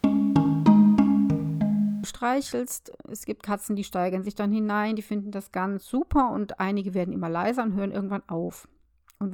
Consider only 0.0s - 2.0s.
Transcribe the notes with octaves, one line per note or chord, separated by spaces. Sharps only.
G#3 C#4
D#3 C#4
G#3 D#4
G#3 C#4
D#3
G#3